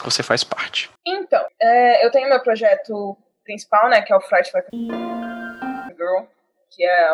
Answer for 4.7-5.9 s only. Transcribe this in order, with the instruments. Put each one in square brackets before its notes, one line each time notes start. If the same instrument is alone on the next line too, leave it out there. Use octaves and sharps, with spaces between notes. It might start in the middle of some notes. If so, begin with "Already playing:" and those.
[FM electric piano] A#3
[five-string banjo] F4 F5
[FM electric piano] F6 G6
[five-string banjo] C4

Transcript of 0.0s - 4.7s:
que você faz parte. Então, é, eu tenho meu projeto principal, né, que é o Fright Like